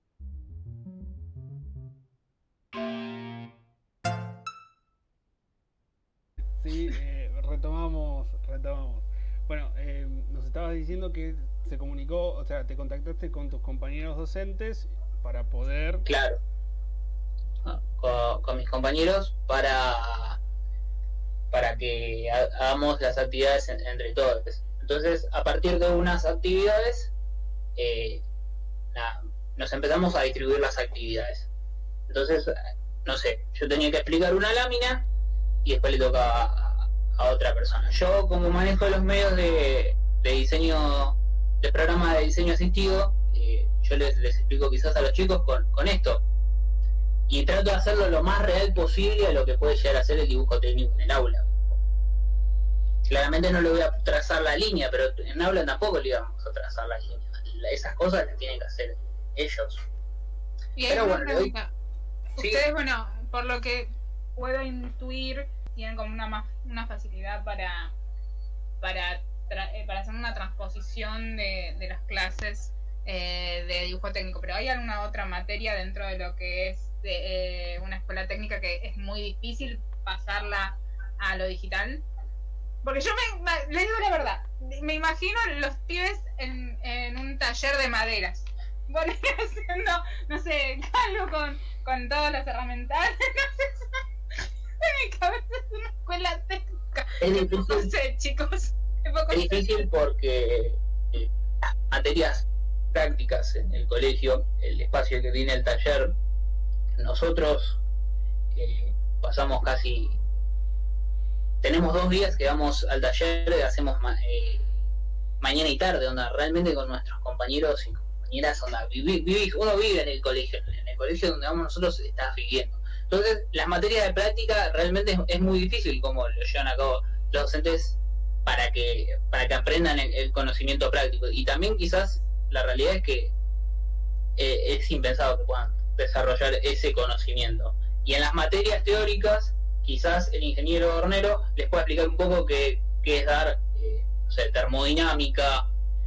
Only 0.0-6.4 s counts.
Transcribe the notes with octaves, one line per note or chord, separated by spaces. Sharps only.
C2
B1
E2
A#2
F#3
C2
E2
C3
C#3
C2
C3
A#2 G4 E5 C6
A2 F3 F5 E7
E6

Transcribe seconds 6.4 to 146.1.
sí, eh, retomamos, retomamos. Bueno, eh, nos estabas diciendo que se comunicó, o sea, te contactaste con tus compañeros docentes para poder... Claro, ah, con, mis compañeros para, para que hagamos las actividades entre todos. Entonces, a partir de unas actividades, eh, nos empezamos a distribuir las actividades. Entonces, no sé, yo tenía que explicar una lámina y después le tocaba a, otra persona. Yo como manejo los medios de, diseño, de programa de diseño asistido, eh, yo les, explico quizás a los chicos con, esto. y trato de hacerlo lo más real posible a lo que puede llegar a ser el dibujo técnico en el aula. Claramente no le voy a trazar la línea, pero en aula tampoco le íbamos a trazar la línea. Esas cosas las tienen que hacer ellos. Y pero bueno, Ustedes, bueno, por lo que puedo intuir, tienen como una, una facilidad para, para, eh, para hacer una transposición de, de las clases eh, de dibujo técnico, pero ¿hay alguna otra materia dentro de lo que es de, eh, una escuela técnica que es muy difícil pasarla a lo digital? Porque yo me, les digo la verdad, me imagino los pibes en, en un taller de maderas. Bueno, haciendo, no sé, algo con, con todas las herramientas. en mi cabeza es una escuela técnica. Es difícil. No sé, chicos. Es, difícil porque eh, materias prácticas en el colegio, el espacio que tiene el taller, nosotros eh, pasamos casi, tenemos dos días que vamos al taller, hacemos eh, mañana y tarde, onda, realmente con nuestros compañeros y compañeras, onda, uno vive en el colegio, en el colegio donde vamos nosotros está viviendo. Entonces, las materias de práctica realmente es, muy difícil como lo llevan a cabo los docentes para que para que aprendan el conocimiento práctico y también quizás la realidad es que eh, es impensado que puedan desarrollar ese conocimiento. Y en las materias teóricas, quizás el ingeniero hornero les pueda explicar un poco qué, es dar eh, termodinámica,